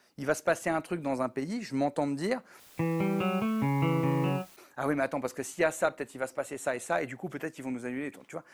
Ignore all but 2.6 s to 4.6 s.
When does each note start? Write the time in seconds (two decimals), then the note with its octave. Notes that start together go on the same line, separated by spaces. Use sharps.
2.79 E3
3.00 G3
3.20 F#3
3.42 A3
3.62 C#3
3.82 E3
4.03 C#3
4.24 F#3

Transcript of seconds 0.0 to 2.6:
il va se passer un truc dans un pays, je m'entends me dire